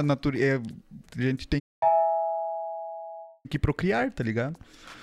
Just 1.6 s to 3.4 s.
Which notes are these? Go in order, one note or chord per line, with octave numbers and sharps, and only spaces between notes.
E5 G#5 A#5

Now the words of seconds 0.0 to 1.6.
natureza. a gente tem